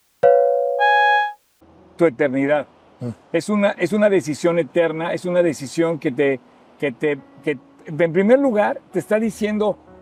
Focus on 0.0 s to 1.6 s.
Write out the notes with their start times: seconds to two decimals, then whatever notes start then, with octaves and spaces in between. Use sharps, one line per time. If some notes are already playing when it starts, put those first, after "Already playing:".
0.23 B4 C#5 F5
0.80 G#5